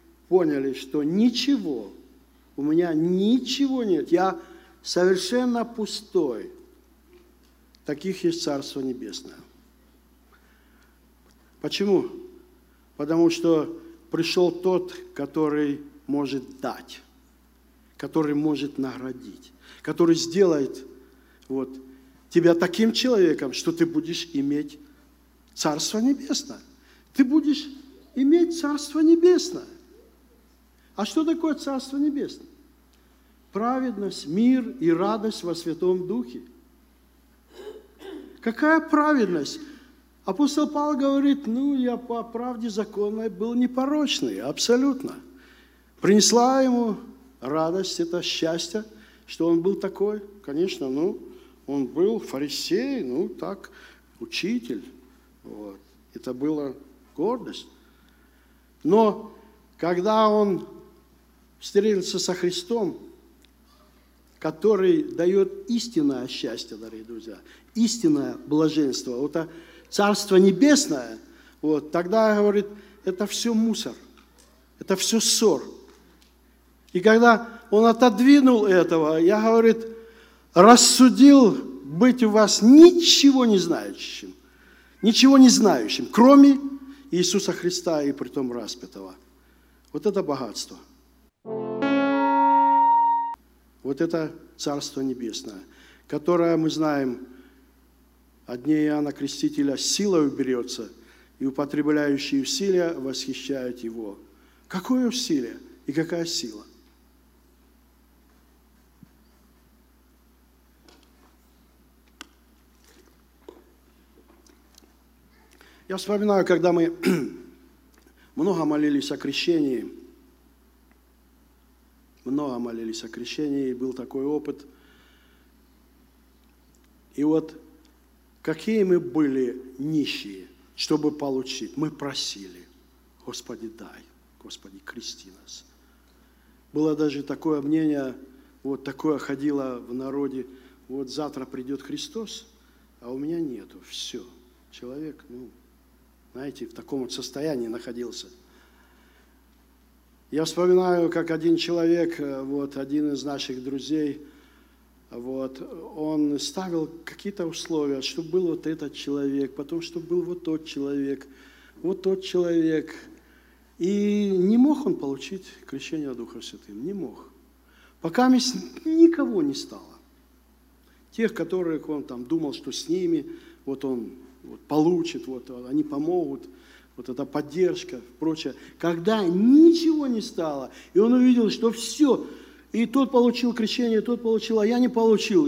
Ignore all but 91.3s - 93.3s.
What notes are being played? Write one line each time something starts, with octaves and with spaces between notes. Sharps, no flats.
C3 F3 A3
C#4
A#5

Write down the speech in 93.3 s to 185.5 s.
вот это Царство Небесное, которое мы знаем, от дней Иоанна Крестителя силой берется, и употребляющие усилия восхищают его. Какое усилие и какая сила? Я вспоминаю, когда мы много молились о крещении– много молились о крещении, и был такой опыт. И вот какие мы были нищие, чтобы получить. Мы просили, Господи, дай, Господи, крести нас. Было даже такое мнение, вот такое ходило в народе, вот завтра придет Христос, а у меня нету, все. Человек, ну, знаете, в таком вот состоянии находился. Я вспоминаю, как один человек, э, вот один из наших друзей, вот, он ставил какие-то условия, чтобы был вот этот человек, потом, чтобы был вот тот человек, вот тот человек. И не мог он получить крещение Духа Святым, не мог. Пока никого не стало. Тех, которых он там думал, что с ними, вот он вот, получит, вот они помогут, вот эта поддержка, прочее. Когда ничего не стало, и он увидел, что все, и тот получил крещение, тот получил, а я не получил.